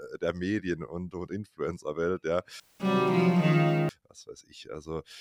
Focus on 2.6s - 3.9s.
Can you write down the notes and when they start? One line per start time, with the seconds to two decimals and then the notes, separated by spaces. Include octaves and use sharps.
2.82 C3 D#3 F#3 G3
3.12 F3
3.41 D#3 G#3 C#4 F4